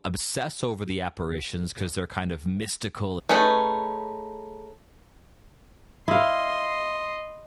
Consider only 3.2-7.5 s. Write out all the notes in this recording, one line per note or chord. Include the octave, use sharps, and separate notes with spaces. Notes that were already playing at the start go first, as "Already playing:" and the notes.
A3 C#4 D#4 G#4 B4
E4 D#5 F5 C6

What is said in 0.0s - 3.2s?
obsess over the apparitions because they're kind of mystical